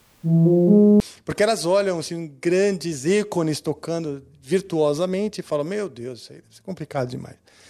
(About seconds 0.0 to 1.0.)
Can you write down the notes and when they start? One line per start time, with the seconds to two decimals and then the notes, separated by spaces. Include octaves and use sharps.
0.23 E3
0.45 F3
0.67 G#3